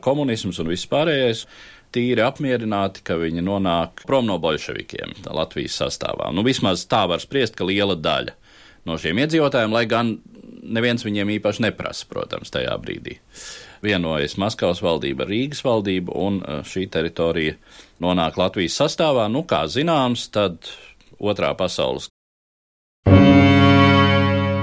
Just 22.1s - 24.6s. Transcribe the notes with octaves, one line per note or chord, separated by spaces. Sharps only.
G2 C#3 C#4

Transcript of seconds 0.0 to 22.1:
komunisms un viss pārējais. Tīri apmierināti, ka viņi nonāk prom no bolševikiem Latvijas sastāvā. Nu, vismaz tā var spriest, ka liela daļa no šiem iedzīvotājiem, lai gan neviens viņiem īpaši neprasa, protams, tajā brīdī vienojas Maskavas valdība, Rīgas valdība, un uh, šī teritorija nonāk Latvijas sastāvā. Nu, kā zināms, tad otrā pasaules